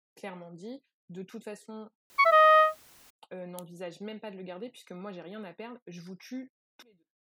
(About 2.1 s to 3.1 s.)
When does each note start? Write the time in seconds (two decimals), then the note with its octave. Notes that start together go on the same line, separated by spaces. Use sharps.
2.19 C#6
2.25 E5
2.32 D#5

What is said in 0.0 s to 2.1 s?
clairement dit, de toute façon,